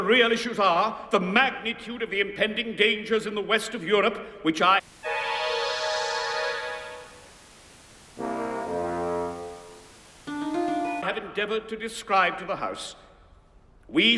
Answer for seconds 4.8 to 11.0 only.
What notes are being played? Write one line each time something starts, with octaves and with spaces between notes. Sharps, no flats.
A#4 B4 C#5 D#5 G#5 A5
C2 A#3
F2
D4
D#4
F4
D4
B4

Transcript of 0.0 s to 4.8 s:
real issues are, the magnitude of the impending dangers in the west of Europe, which I